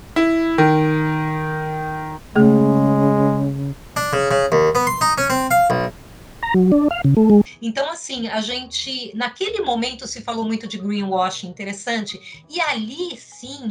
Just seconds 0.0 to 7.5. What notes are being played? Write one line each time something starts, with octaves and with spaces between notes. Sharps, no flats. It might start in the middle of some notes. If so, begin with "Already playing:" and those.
E4
D#3
C#3 G#3 A3 G#4
D4
C#3
C#3
D#2
B3
C6
D#4
C#4
C4
F5
B1
A#5
F#3
D4
F5
C#3
A3
G#3